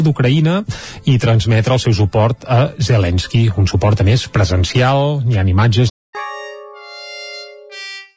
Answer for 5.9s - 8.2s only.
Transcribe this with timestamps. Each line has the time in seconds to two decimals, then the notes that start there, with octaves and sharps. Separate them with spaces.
6.15 G#4 C#5 D5 A#5
6.73 F5
7.71 G4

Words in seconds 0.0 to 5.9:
d'Ucraïna i transmetre el seu suport a Zelensky, un suport a més presencial, ni ha imatges